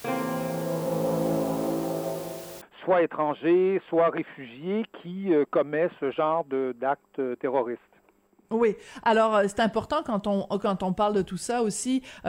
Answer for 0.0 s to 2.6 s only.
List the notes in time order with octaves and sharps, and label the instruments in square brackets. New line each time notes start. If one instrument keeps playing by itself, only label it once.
[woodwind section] A2 C3 F3 [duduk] E3 [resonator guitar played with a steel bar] A#3 C4
[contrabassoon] A1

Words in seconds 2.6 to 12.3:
soit étranger, soit réfugié qui euh, commet ce genre d'actes euh, terroristes. Oui. Alors c'est important quand on quand on parle de tout ça aussi